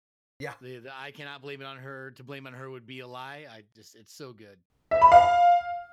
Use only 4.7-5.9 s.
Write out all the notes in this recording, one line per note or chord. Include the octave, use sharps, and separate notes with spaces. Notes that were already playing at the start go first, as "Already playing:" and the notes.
E5
B5
F5